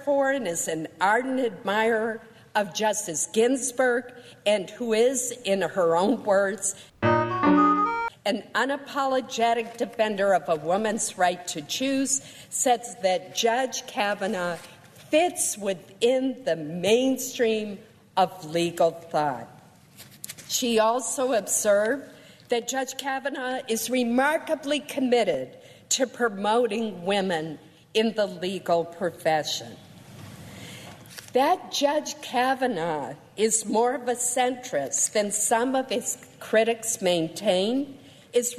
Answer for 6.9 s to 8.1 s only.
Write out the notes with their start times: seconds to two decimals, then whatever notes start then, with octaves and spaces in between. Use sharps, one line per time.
7.03 A#2 D#4
7.30 F#4
7.43 F#3 D4
7.57 G#4
7.76 G#4
7.85 A#4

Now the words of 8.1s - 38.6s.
an unapologetic defender of a woman's right to choose, says that Judge Kavanaugh fits within the mainstream of legal thought. She also observed that Judge Kavanaugh is remarkably committed to promoting women in the legal profession. That Judge Kavanaugh is more of a centrist than some of his critics maintain is